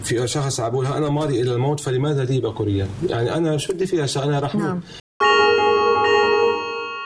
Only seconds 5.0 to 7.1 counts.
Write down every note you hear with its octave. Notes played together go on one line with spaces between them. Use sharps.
G#4 C#6 F6 A#6 F7
A#4
G#4
A#4
G#4
A#4
G#4
A#4
G#4
A#4 C#6 F6 A#6 F7
G#4
A#4
G#4
A#4